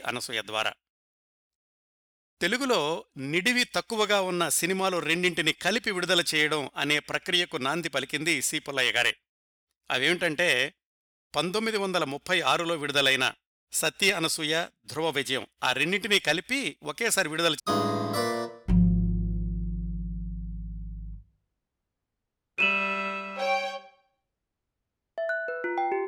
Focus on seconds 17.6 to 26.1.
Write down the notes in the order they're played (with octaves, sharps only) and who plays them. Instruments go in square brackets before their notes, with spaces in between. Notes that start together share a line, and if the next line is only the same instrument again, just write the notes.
[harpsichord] A1 G2 G#3 D#6
A#2 B4 D5 E5
[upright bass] G#1 F3
[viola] G3 E5 [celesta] D#7 E7 F#7
[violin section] C#5 G5
[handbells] E5
F#6
B4
F4
G5
G4